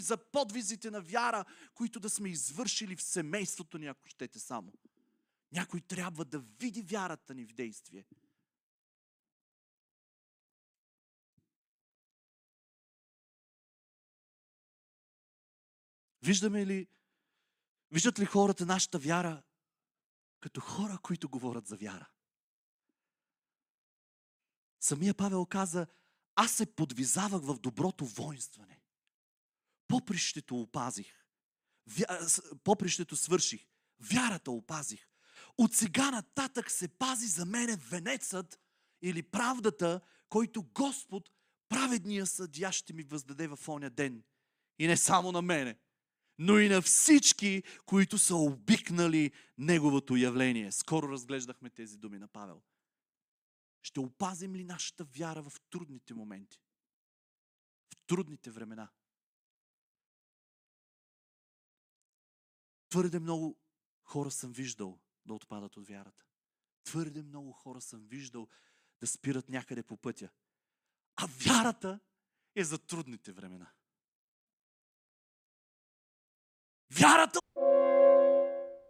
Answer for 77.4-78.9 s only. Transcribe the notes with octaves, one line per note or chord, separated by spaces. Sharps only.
C4 F4 C5 C#5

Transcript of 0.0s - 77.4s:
и за подвизите на вяра, които да сме извършили в семейството ни, ако щете само. Някой трябва да види вярата ни в действие. Виждаме ли, виждат ли хората нашата вяра като хора, които говорят за вяра? Самия Павел каза, аз се подвизавах в доброто воинстване. Попрището опазих. Попрището свърших. Вярата опазих. От сега нататък се пази за мене венецът или правдата, който Господ, праведния съдия, ще ми въздаде в оня ден. И не само на мене, но и на всички, които са обикнали Неговото явление. Скоро разглеждахме тези думи на Павел. Ще опазим ли нашата вяра в трудните моменти? В трудните времена? Твърде много хора съм виждал да отпадат от вярата. Твърде много хора съм виждал да спират някъде по пътя. А вярата е за трудните времена. Вярата